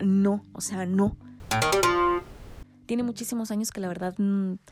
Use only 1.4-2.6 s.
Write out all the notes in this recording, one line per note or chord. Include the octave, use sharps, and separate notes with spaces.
A2
D#3
G3
F3